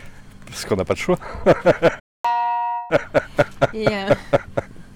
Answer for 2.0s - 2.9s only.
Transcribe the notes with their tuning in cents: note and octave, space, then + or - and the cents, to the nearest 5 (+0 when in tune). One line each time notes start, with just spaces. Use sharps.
F#5 -45 A#5 +30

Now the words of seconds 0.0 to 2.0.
Parce qu'on n'a pas de choix.